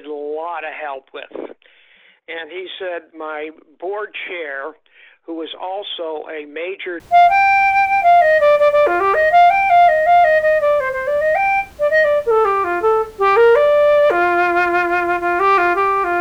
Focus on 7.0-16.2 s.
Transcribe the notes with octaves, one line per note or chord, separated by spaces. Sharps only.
F5
G5
F5
D#5
D5
D5
D5
F4
G4
D#5
F5
G5
F5
D#5
F5
D#5
D#5
D5
C5
C5
D5
D#5
G5
D5
D#5
D5
A#4
A4
G4
F4
A4
G4
A#4
D5
F4
F4
G4
F4
G4
F4